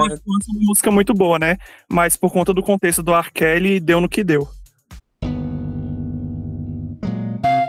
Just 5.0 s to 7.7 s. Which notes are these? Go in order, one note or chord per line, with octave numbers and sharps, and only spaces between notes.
G1 D#2 B3
A#2 F#3 G#3
C3 F5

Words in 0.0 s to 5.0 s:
De uma música muito boa, né? Mas por conta do contexto do R. Kelly, deu no que deu.